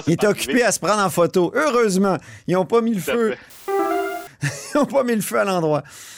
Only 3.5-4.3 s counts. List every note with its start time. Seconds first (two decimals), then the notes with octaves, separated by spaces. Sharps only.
3.68 G4
3.79 E4
3.90 F5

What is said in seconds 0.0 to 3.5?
Il était occupé à se prendre en photo. Heureusement, ils n'ont pas mis le feu.